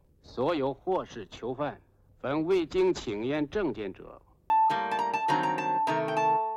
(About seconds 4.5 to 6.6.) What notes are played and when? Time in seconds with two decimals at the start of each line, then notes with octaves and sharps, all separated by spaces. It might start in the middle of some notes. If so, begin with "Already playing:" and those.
Already playing: A5
4.70 A2 G3 A#3
4.91 A5
4.99 A#5
5.13 A5
5.28 G2 D#3 F#3 C4 A#5
5.43 A#5
5.58 A5
5.87 C3 D#3 A3 A#5
6.08 G5
6.17 A5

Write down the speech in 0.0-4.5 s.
所有获释囚犯，凡未经请验证件者，